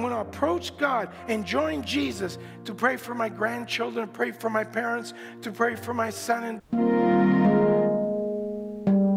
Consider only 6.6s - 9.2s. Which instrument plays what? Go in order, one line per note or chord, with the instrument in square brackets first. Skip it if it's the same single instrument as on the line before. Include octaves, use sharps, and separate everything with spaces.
[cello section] D#3 G3 C4 F4 A#4 [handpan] A#3
[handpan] G#3
G3